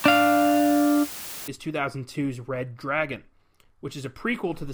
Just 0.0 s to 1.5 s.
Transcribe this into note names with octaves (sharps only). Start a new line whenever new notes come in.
D4 F5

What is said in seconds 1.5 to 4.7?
is 2002's Red Dragon, which is a prequel to The